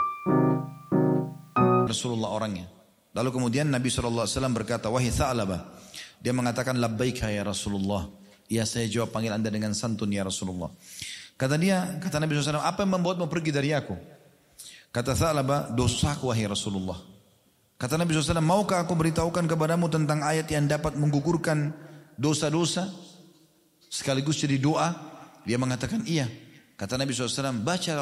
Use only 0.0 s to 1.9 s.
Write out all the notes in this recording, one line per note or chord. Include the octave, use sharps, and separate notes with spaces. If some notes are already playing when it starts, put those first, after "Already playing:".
Already playing: D6
C3 D#3 F#3
C3 D#3 F#3
B2 F#3 D#6